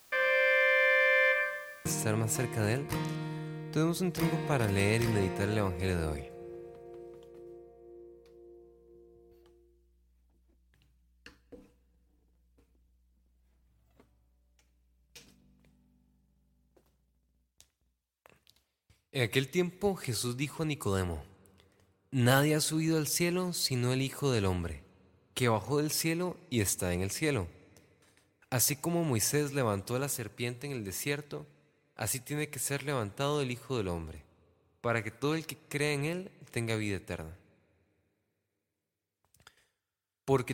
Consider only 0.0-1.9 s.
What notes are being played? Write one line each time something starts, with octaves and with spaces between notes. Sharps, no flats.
C5 D5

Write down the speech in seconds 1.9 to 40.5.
estar más cerca de Él, tenemos un tiempo para leer y meditar el Evangelio de hoy. En aquel tiempo Jesús dijo a Nicodemo, Nadie ha subido al cielo sino el Hijo del Hombre, que bajó del cielo y está en el cielo. Así como Moisés levantó a la serpiente en el desierto, así tiene que ser levantado el Hijo del Hombre, para que todo el que cree en Él tenga vida eterna. Porque